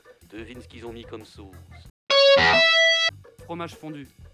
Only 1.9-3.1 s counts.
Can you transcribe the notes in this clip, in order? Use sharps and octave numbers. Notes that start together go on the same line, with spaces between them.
C#5
E2
E5